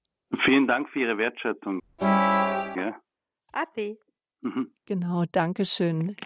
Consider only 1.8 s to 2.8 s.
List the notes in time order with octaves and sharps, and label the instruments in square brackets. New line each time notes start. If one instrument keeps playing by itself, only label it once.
[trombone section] G#2 C#4 [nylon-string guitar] G3 [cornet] E4 [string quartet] G4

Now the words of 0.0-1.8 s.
Vielen Dank für Ihre Wertschätzung.